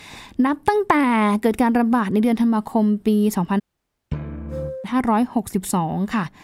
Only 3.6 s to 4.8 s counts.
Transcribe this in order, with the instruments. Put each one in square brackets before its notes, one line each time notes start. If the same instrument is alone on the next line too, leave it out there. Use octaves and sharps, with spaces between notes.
[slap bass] D2 D3 E3
[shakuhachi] C5